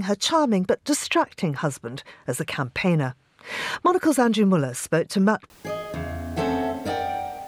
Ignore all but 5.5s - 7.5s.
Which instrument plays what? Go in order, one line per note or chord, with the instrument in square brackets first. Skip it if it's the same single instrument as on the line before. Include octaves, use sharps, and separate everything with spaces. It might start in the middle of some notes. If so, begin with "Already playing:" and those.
[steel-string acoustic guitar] G#4 D5 D#5
E2 C#3
A3 C4 C#4 A4 E5 F#5
A#4 D5 D#5 F#5 G5